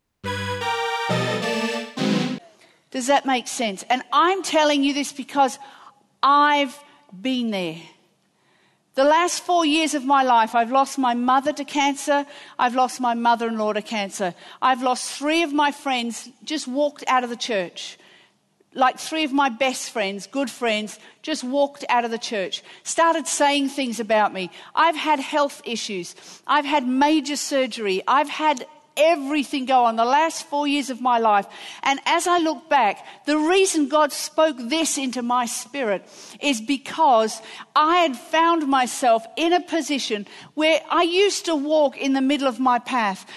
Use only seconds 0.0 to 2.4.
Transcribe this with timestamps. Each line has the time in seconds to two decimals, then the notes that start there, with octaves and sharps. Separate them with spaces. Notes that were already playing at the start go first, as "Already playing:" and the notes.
0.24 G2 B4 G#6
0.61 A#4 G5 A#5 D6
1.09 B2 F3 G3 A4 D#5 A6
1.42 A3 A#3 D5 A5 E7
1.97 D#3 F#3 G#3 B3 C4